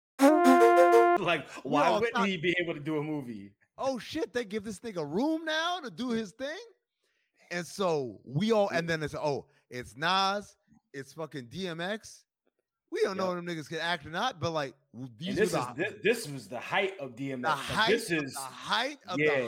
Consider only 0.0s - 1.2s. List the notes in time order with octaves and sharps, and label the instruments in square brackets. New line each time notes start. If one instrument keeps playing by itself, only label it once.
[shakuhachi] C#4
[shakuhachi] D#4 [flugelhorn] F4
[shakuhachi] C4
A#4
C5
A#4